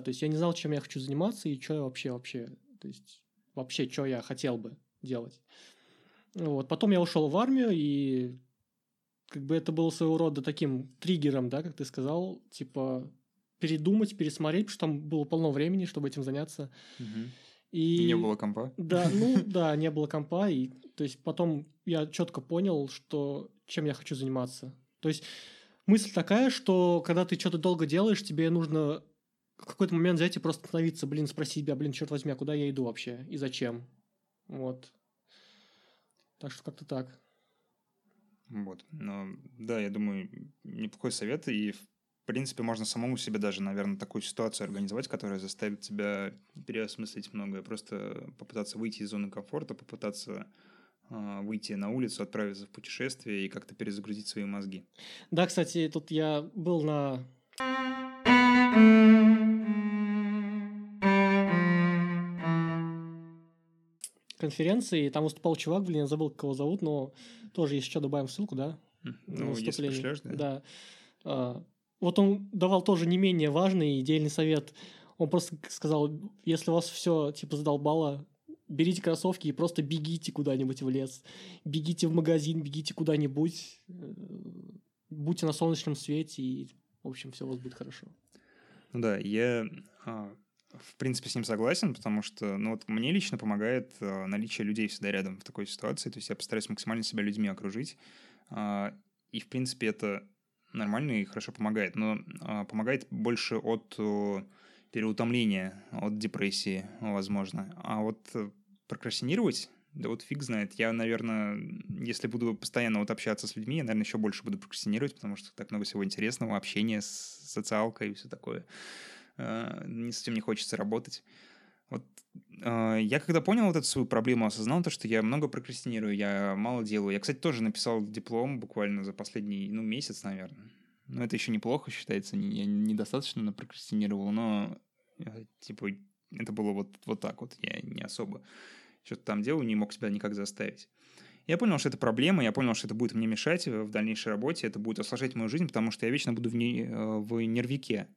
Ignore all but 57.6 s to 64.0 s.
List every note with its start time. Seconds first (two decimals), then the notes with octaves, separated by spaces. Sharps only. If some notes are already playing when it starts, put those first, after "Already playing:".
Already playing: C4
58.26 B3
58.72 A3
59.63 G#3
61.02 G3
61.48 F3
62.39 E3